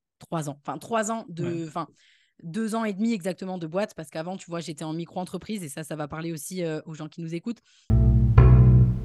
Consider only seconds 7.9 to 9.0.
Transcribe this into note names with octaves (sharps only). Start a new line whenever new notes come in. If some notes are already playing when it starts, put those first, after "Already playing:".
Already playing: B1 A2
B1 A2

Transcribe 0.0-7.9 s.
trois ans. Enfin, trois ans de. Enfin, deux ans et demi exactement de boîte, parce qu'avant, tu vois, j'étais en micro-entreprise, et ça, ça va parler aussi euh, aux gens qui nous écoutent.